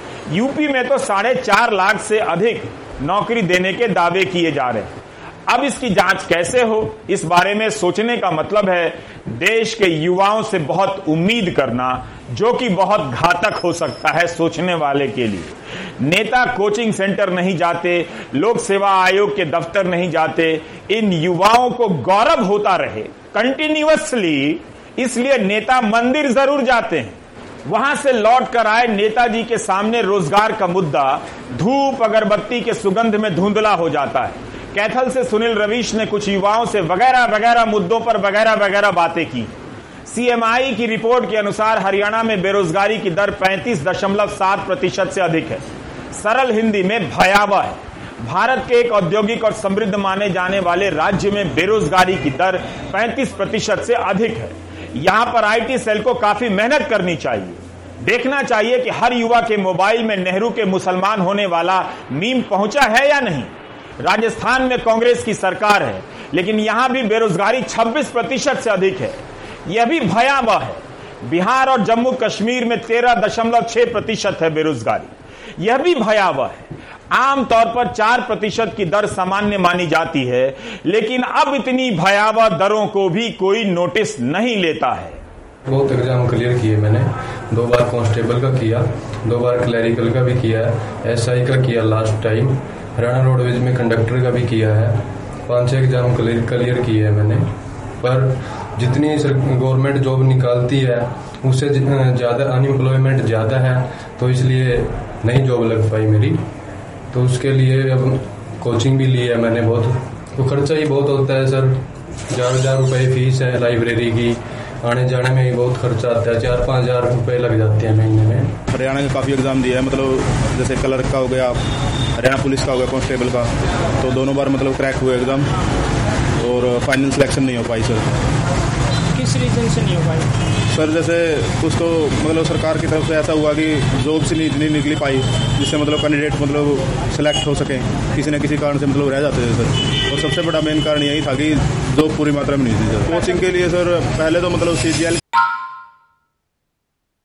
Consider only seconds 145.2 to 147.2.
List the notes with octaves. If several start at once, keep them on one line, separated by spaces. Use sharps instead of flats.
A#5 C6 E6 F6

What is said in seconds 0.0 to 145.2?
यूपी में तो साढ़े चार लाख से अधिक नौकरी देने के दावे किए जा रहे हैं। अब इसकी जाँच कैसे हो, इस बारे में सोचने का मतलब है देश के युवाओं से बहुत उम्मीद करना, जो कि बहुत घातक हो सकता है सोचने वाले के लिए। नेता कोचिंग सेंटर नहीं जाते, लोक सेवा आयोग के दफ्तर नहीं जाते, इन युवाओं को गौरव होता रहे। कंटिन्यूसली इसलिए नेता मंदिर ज़रूर जाते हैं। वहाँ से लौट कर आए नेताजी के सामने रोज़गार का मुद्दा, धूप, अगरबत्ती के सुगंध में धुंधला हो जाता है। कैथल से सुनील रवीश ने कुछ युवाओं से वगैरह वगैरह मुद्दों पर वगैरह वगैरह बातें की। सीएमआई की रिपोर्ट के अनुसार हरियाणा में बेरोजगारी की दर पैंतीस दशमलव सात प्रतिशत से अधिक है। सरल हिंदी में भयावह है। भारत के एक औद्योगिक और समृद्ध माने जाने वाले राज्य में बेरोजगारी की दर 35 प्रतिशत से अधिक है। यहाँ पर आईटी सेल को काफ़ी मेहनत करनी चाहिए। देखना चाहिए कि हर युवा के मोबाइल में नेहरू के मुसलमान होने वाला मीम पहुँचा है या नहीं। राजस्थान में कांग्रेस की सरकार है, लेकिन यहाँ भी बेरोजगारी 26 प्रतिशत से अधिक है। यह भी भयावह है। बिहार और जम्मू कश्मीर में तेरह दशमलव छह प्रतिशत है बेरोजगारी। यह भी भयावह है। आमतौर पर चार प्रतिशत की दर सामान्य मानी जाती है, लेकिन अब इतनी भयावह दरों को भी कोई नोटिस नहीं लेता है। बहुत एग्ज़ाम क्लियर किए मैंने। दो बार कांस्टेबल का किया, दो बार क्लैरिकल का भी किया है एसआई का किया लास्ट टाइम हरियाणा रोडवेज़ में कंडक्टर का भी किया है। पाँच छः एग्ज़ाम क्लियर किए हैं मैंने। पर जितनी गवर्नमेंट जॉब निकालती है, उससे ज़्यादा अनएम्प्लॉयमेंट ज़्यादा है तो इसलिए नहीं जॉब लग पाई मेरी। तो उसके लिए अब कोचिंग भी ली है मैंने बहुत। तो खर्चा ही बहुत होता है सर। हज़ार हज़ार रुपये फ़ीस है लाइब्रेरी की। आने जाने में भी बहुत खर्चा आता है। चार पाँच हज़ार रुपये लग जाते हैं महीने में। हरियाणा के काफ़ी एग्ज़ाम दिया है। मतलब जैसे क्लर्क का हो गया हरियाणा पुलिस का हो गया कांस्टेबल का। तो दोनों बार मतलब क्रैक हुए एग्ज़ाम और फाइनल सिलेक्शन नहीं हो पाई सर किस रीजन से नहीं हो पाई? सर जैसे कुछ तो मतलब सरकार की तरफ़ से ऐसा हुआ कि जॉब से नहीं निकली पाई, जिससे मतलब कैंडिडेट मतलब सेलेक्ट हो सके, किसी न किसी कारण से मतलब रह जाते थे सर और सबसे बड़ा मेन कारण यही था कि जॉब पूरी मात्रा में नहीं थी सर कोचिंग के लिए सर पहले तो मतलब सीजीएल